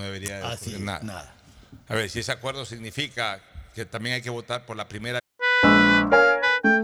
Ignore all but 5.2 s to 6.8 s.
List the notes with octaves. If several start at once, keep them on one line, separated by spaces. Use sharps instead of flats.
B4
A#1 G#3 E6
A#4 C#5 F5 G#5
B4
A3 G5